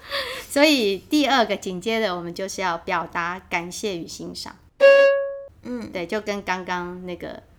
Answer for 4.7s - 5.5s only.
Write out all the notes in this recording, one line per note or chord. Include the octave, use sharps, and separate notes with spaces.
C#5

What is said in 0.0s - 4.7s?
所以第二个紧接着我们就是要表达感谢与欣赏，